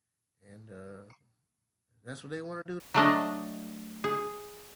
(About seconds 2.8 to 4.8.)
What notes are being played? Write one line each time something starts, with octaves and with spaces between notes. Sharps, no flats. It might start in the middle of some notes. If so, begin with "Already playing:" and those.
F#3 A3 D4 D#5
G#4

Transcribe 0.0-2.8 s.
and uh, that's what they want to do.